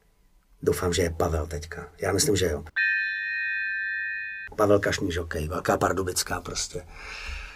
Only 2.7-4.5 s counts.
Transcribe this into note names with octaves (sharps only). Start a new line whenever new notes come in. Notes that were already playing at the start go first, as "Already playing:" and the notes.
G6 A6 A#6 D#7